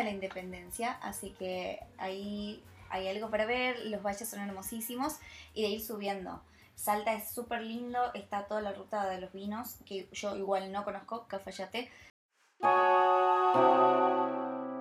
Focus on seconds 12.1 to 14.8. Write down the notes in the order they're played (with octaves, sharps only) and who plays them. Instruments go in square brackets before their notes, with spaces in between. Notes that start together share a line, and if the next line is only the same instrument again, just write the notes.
[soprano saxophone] F#4 [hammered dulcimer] C#5 D#5 G#5 [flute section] A5 D#6
[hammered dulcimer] C3 E4 G4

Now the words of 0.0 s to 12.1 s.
de la independencia, así que ahí hay algo para ver, los valles son hermosísimos y de ir subiendo. Salta es súper lindo, está toda la ruta de los vinos, que yo igual no conozco, Cafayate,